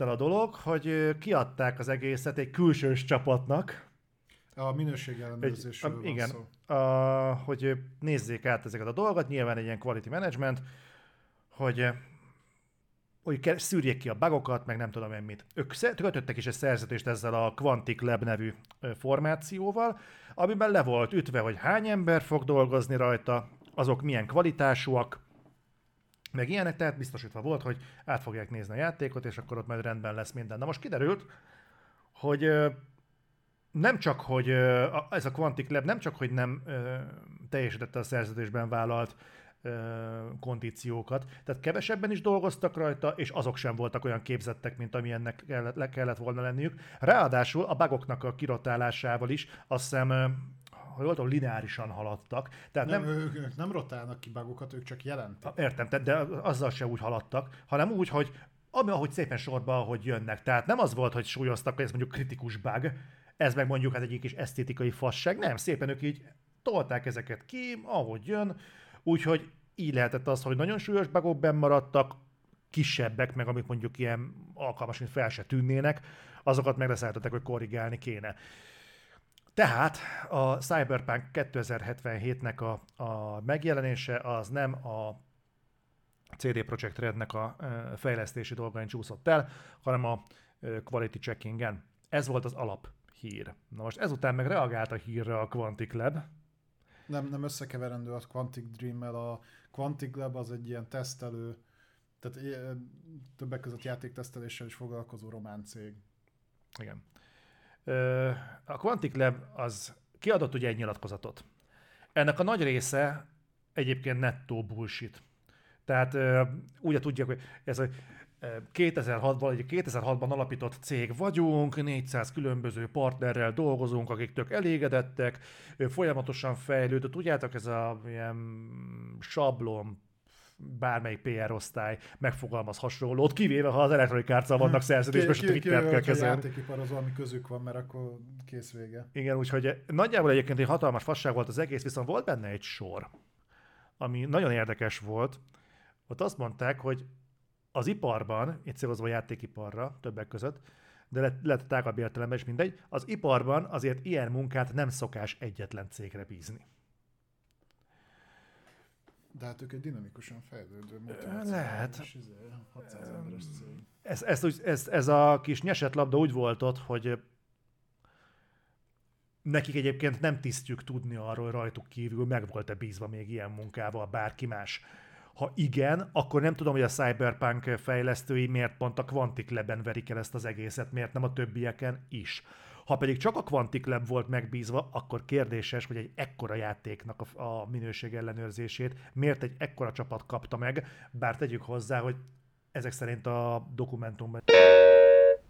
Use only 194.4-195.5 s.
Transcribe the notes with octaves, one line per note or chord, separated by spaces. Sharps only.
A#4 C#5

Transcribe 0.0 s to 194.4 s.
el a dolog, hogy kiadták az egészet egy külsős csapatnak. A minőségellenőrzésről van Igen, szó. A, hogy nézzék át ezeket a dolgokat, nyilván egy ilyen quality management, hogy hogy szűrjék ki a bugokat, meg nem tudom én mit. Ők kötöttek is egy szerződést ezzel a Quantic Lab nevű formációval, amiben le volt ütve, hogy hány ember fog dolgozni rajta, azok milyen kvalitásúak, meg ilyenek, tehát biztosítva volt, hogy át fogják nézni a játékot, és akkor ott majd rendben lesz minden. Na most kiderült, hogy nem csak, hogy ez a Quantic Lab nem csak, hogy nem teljesítette a szerződésben vállalt kondíciókat, tehát kevesebben is dolgoztak rajta, és azok sem voltak olyan képzettek, mint amilyennek kellett, le kellett volna lenniük. Ráadásul a bugoknak a kirotálásával is azt hiszem ha jól tudom, lineárisan haladtak. Tehát nem, nem, ők, ők nem rotálnak ki bugokat, ők csak jelentik. Értem, de azzal se úgy haladtak, hanem úgy, hogy ami, ahogy szépen sorba, ahogy jönnek. Tehát nem az volt, hogy súlyoztak, hogy ez mondjuk kritikus bug, ez meg mondjuk hát egy kis esztétikai fasság, nem, szépen ők így tolták ezeket ki, ahogy jön, úgyhogy így lehetett az, hogy nagyon súlyos bugok benn maradtak, kisebbek, meg amik mondjuk ilyen alkalmas, mint fel se tűnnének, azokat meg leszálltották, hogy korrigálni kéne. Tehát a Cyberpunk 2077-nek a, a megjelenése az nem a CD Projekt Rednek a fejlesztési dolgain csúszott el, hanem a quality checkingen. Ez volt az alap hír. Na most ezután meg reagált a hírre a Quantic Lab. Nem, nem összekeverendő a Quantic Dream-mel. A Quantic Lab az egy ilyen tesztelő, tehát többek között játékteszteléssel is foglalkozó román cég. Igen. A Quantic Lab az kiadott ugye egy nyilatkozatot. Ennek a nagy része egyébként nettó bullshit. Tehát úgy tudják, hogy ez a 2006-ban, egy 2006-ban alapított cég vagyunk, 400 különböző partnerrel dolgozunk, akik tök elégedettek, folyamatosan fejlődött. Tudjátok, ez a ilyen sablon, bármelyik PR osztály megfogalmaz hasonlót, kivéve ha az elektronikárccal vannak szerződésben, és a Twittert kell kezelni. játékipar az valami közük van, mert akkor kész vége. Igen, úgyhogy nagyjából egyébként egy hatalmas fasság volt az egész, viszont volt benne egy sor, ami nagyon érdekes volt. Ott azt mondták, hogy az iparban, itt célozva a játékiparra többek között, de lehet, lehet tágabb értelemben is mindegy, az iparban azért ilyen munkát nem szokás egyetlen cégre bízni. De hát ők egy dinamikusan fejlődő Lehet. 600 izé, emberes cég. Ez, ez, ez, ez a kis nyesett labda úgy volt ott, hogy nekik egyébként nem tisztjük tudni arról, hogy rajtuk kívül meg volt-e bízva még ilyen munkával bárki más. Ha igen, akkor nem tudom, hogy a Cyberpunk fejlesztői miért pont a Quantic Lab-en verik el ezt az egészet, miért nem a többieken is. Ha pedig csak a Quantic Lab volt megbízva, akkor kérdéses, hogy egy ekkora játéknak a, a minőség ellenőrzését miért egy ekkora csapat kapta meg, bár tegyük hozzá, hogy ezek szerint a dokumentumban